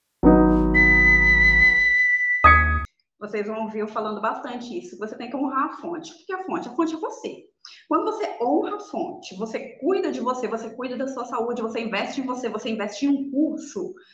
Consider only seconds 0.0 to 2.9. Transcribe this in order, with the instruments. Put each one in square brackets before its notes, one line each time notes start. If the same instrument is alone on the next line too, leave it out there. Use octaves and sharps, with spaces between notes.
[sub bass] G#1 [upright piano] F#3 B3 D#4
[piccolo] B6
[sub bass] D#2 [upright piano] D#6 G#6 C#7